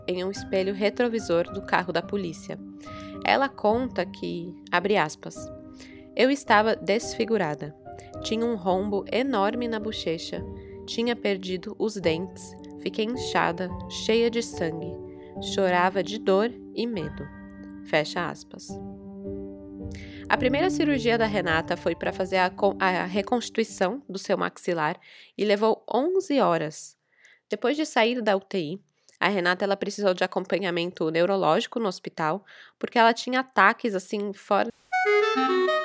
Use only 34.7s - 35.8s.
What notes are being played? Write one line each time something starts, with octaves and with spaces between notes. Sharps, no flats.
F#5
G#4
A4
C4
F#4
D#5